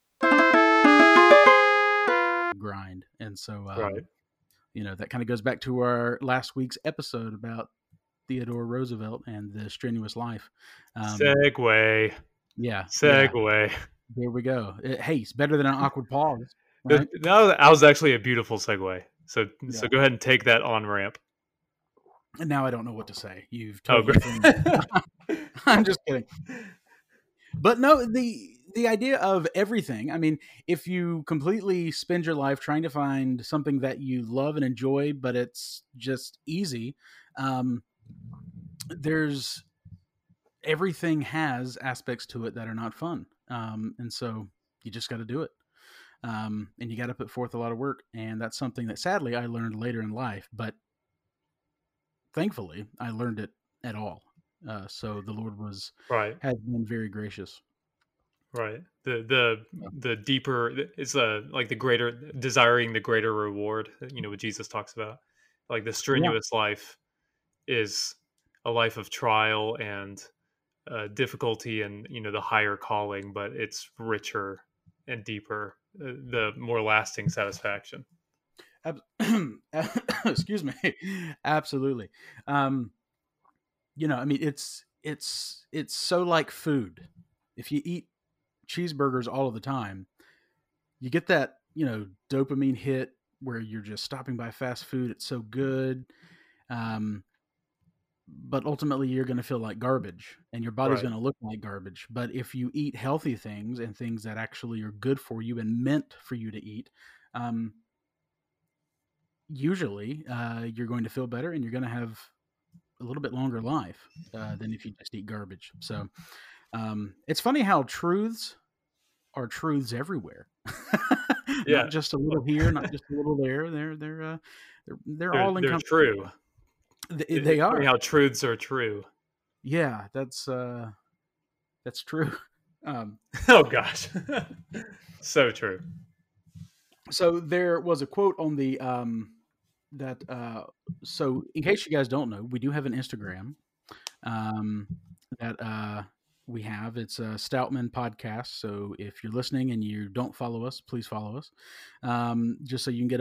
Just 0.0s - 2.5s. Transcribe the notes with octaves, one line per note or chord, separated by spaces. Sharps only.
E4 C5
D4
E4
E4 A4
D4 G#4
E4
F4
D5
C5
F4 B4